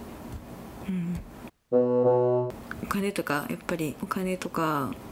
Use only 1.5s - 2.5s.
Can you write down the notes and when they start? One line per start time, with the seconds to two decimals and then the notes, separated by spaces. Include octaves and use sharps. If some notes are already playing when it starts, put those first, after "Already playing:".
1.72 B2
2.04 B2